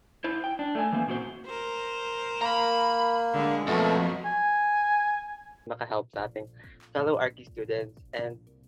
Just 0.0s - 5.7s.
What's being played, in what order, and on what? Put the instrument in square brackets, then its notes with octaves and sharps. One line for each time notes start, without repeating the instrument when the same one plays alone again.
[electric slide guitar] E4 C5
G5
D4
A3 G#5
E3 A#3 C4
A#2 C4 F#4 C5
[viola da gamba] A#4 C5
[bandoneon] A#3 [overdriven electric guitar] A#5 B5
[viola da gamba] D3 G#3
[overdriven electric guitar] F2 [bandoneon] B2 A3 [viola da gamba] F3 F#3 A#3
[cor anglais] G#5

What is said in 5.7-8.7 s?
makahelp sa ating fellow Archie students. And